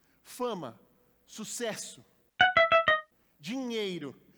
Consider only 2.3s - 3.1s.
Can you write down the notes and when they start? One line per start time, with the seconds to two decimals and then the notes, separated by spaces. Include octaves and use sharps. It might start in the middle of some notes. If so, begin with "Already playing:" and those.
2.41 F#5
2.57 E5
2.72 E5
2.88 D#5